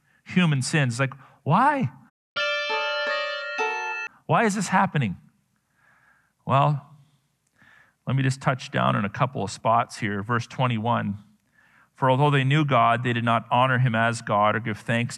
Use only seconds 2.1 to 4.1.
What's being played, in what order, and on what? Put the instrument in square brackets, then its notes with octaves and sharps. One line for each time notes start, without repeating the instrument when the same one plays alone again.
[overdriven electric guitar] D5 [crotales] F6 A6 E7
[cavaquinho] A4 C#5 D#5
[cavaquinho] C#5 D#5 [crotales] A6 A#6
[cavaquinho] F#4 A4 A#4 [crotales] E7